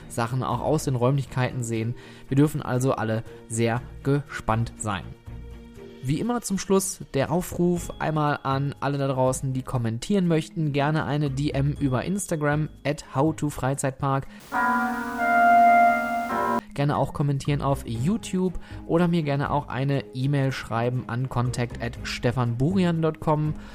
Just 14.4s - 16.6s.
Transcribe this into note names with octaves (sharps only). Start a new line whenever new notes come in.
A#3 B3 C#4
D#5 F5
A#2 G3 C4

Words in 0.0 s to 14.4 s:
Sachen auch aus den Räumlichkeiten sehen. Wir dürfen also alle sehr gespannt sein. Wie immer zum Schluss der Aufruf einmal an alle da draußen, die kommentieren möchten. Gerne eine DM über Instagram at howtofreizeitpark.